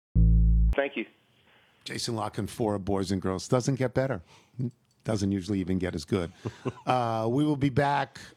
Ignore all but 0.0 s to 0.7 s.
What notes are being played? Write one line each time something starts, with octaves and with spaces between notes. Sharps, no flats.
A1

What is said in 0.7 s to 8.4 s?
Thank you. Jason La Canfora Boys and Girls doesn't get better. Doesn't usually even get as good. uh, we will be back.